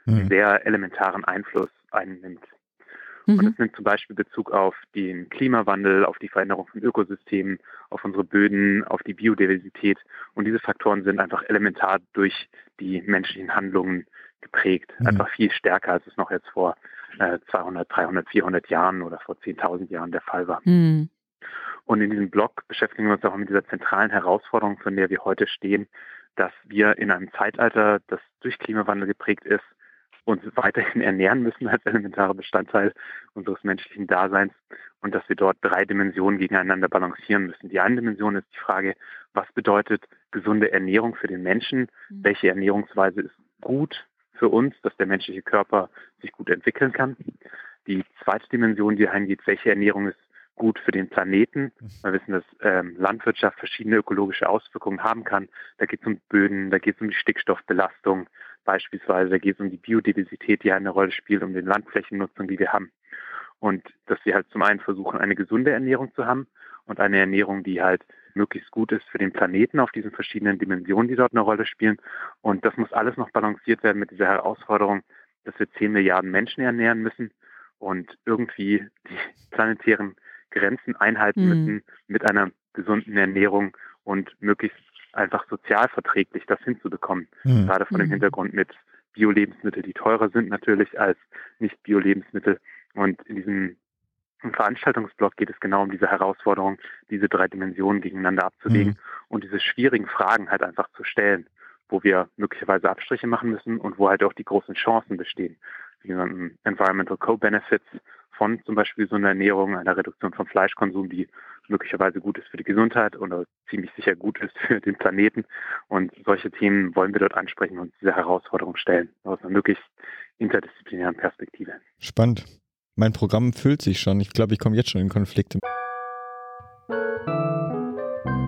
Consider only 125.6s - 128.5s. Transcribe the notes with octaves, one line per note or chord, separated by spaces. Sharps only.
B4 F#5 D6 G#6
A#3 A4 A#4 C#5 F#6
D3 E3 E5 D6 E6
B3 G#4
C5 D5
C2 B3 C6 G6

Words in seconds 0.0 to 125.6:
mhm. sehr elementaren Einfluss einnimmt. Mhm. Und das nimmt zum Beispiel Bezug auf den Klimawandel, auf die Veränderung von Ökosystemen, auf unsere Böden, auf die Biodiversität. Und diese Faktoren sind einfach elementar durch die menschlichen Handlungen geprägt. Mhm. Einfach viel stärker, als es noch jetzt vor äh, 200, 300, 400 Jahren oder vor 10.000 Jahren der Fall war. Mhm. Und in diesem Blog beschäftigen wir uns auch mit dieser zentralen Herausforderung, von der wir heute stehen, dass wir in einem Zeitalter, das durch Klimawandel geprägt ist, uns weiterhin ernähren müssen als elementarer Bestandteil unseres menschlichen Daseins und dass wir dort drei Dimensionen gegeneinander balancieren müssen. Die eine Dimension ist die Frage, was bedeutet gesunde Ernährung für den Menschen? Mhm. Welche Ernährungsweise ist gut für uns, dass der menschliche Körper sich gut entwickeln kann? Die zweite Dimension, die eingeht, welche Ernährung ist gut für den Planeten. Wir wissen, dass ähm, Landwirtschaft verschiedene ökologische Auswirkungen haben kann. Da geht es um Böden, da geht es um die Stickstoffbelastung beispielsweise, da geht es um die Biodiversität, die eine Rolle spielt, um die Landflächennutzung, die wir haben. Und dass wir halt zum einen versuchen, eine gesunde Ernährung zu haben und eine Ernährung, die halt möglichst gut ist für den Planeten auf diesen verschiedenen Dimensionen, die dort eine Rolle spielen. Und das muss alles noch balanciert werden mit dieser Herausforderung, dass wir 10 Milliarden Menschen ernähren müssen und irgendwie die planetären Grenzen einhalten mhm. müssen mit einer gesunden Ernährung und möglichst einfach sozial verträglich das hinzubekommen. Mhm. Gerade vor dem mhm. Hintergrund mit Bio-Lebensmittel, die teurer sind natürlich als nicht Bio-Lebensmittel. Und in diesem Veranstaltungsblock geht es genau um diese Herausforderung, diese drei Dimensionen gegeneinander abzuwägen mhm. und diese schwierigen Fragen halt einfach zu stellen, wo wir möglicherweise Abstriche machen müssen und wo halt auch die großen Chancen bestehen. Die genannten Environmental Co-Benefits von zum Beispiel gesunder Ernährung, einer Reduktion von Fleischkonsum, die möglicherweise gut ist für die Gesundheit oder ziemlich sicher gut ist für den Planeten. Und solche Themen wollen wir dort ansprechen und diese Herausforderung stellen aus einer möglichst interdisziplinären Perspektive. Spannend. Mein Programm füllt sich schon. Ich glaube, ich komme jetzt schon in Konflikte